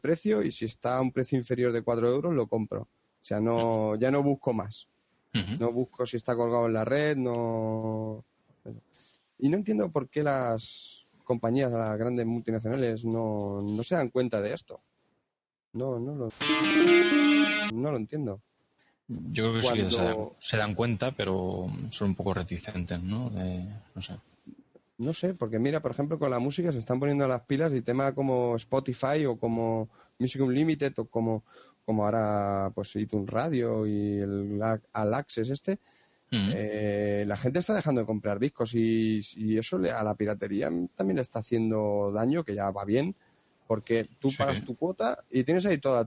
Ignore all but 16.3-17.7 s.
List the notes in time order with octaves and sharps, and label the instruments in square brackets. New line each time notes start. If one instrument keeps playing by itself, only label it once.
[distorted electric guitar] D3
[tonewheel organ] D#4
[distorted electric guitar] G3
[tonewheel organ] D#4
F4
[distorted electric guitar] G#3
[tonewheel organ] D4